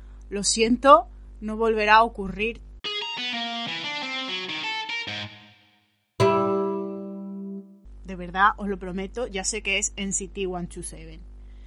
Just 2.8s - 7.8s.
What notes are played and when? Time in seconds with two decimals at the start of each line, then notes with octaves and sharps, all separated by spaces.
2.85 G#4
3.02 A#5
3.18 B3
3.33 A#3
3.68 E3
3.84 D4
4.03 C4
4.28 F#3
4.49 D#3
4.64 A4
4.90 A#4
5.08 G#2
6.20 G3 E4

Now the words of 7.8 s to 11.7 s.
de verdad, os lo prometo, ya sé que es NCT 127.